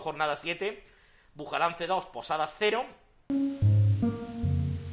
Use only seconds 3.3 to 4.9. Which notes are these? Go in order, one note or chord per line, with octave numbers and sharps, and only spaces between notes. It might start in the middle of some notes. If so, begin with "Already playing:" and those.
Already playing: C#4
G#2
A#3
F2 C#3